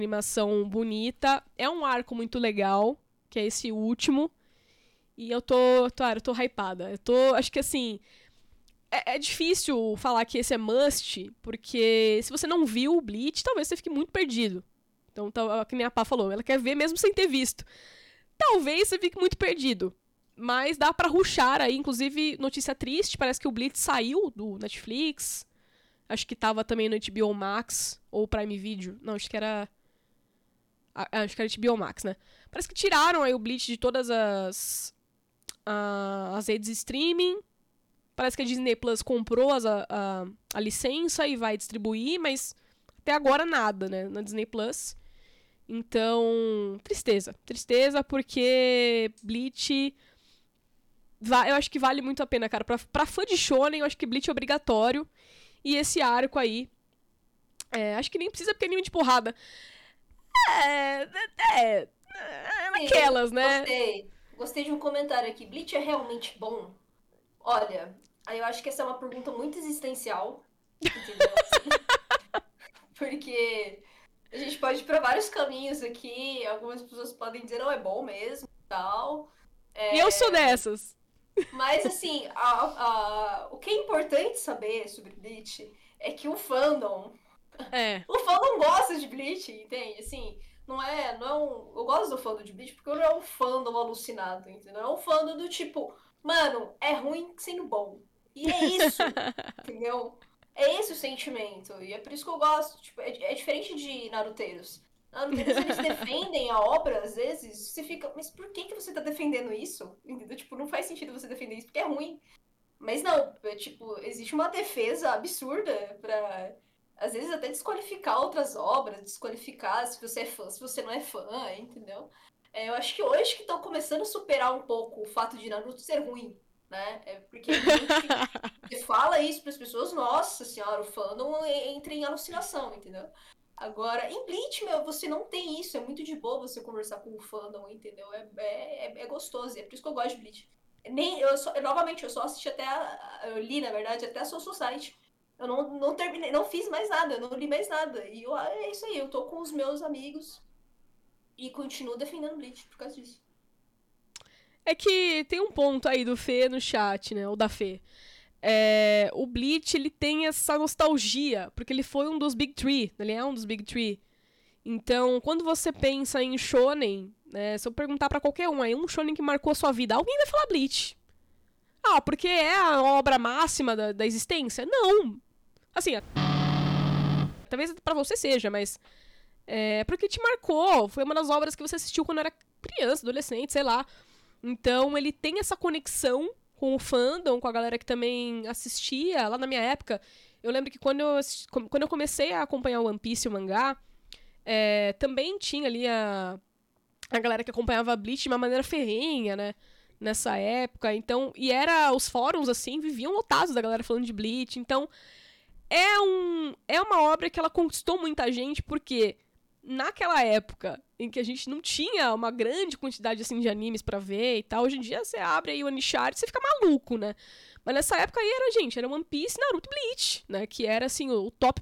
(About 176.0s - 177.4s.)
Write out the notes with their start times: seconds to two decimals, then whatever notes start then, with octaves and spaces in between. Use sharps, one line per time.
176.16 F#2 D3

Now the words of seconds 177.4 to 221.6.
talvez para você seja, mas é porque te marcou. Foi uma das obras que você assistiu quando era criança, adolescente, sei lá. Então ele tem essa conexão com o fandom, com a galera que também assistia lá na minha época. Eu lembro que quando eu, quando eu comecei a acompanhar o One Piece o mangá, é, também tinha ali a, a galera que acompanhava a Bleach de uma maneira ferrenha, né? Nessa época. Então, e era os fóruns assim, viviam lotados da galera falando de Bleach. Então, é um é uma obra que ela conquistou muita gente porque naquela época em que a gente não tinha uma grande quantidade assim de animes para ver e tal, hoje em dia você abre aí o Uncharted e você fica maluco, né? Mas nessa época aí era, gente, era One Piece, Naruto Bleach, né? Que era assim o, top